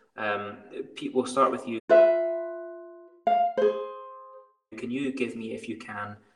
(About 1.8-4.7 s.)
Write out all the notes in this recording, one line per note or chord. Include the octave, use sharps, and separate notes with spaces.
F4 B4 E5
F5
G#4 C5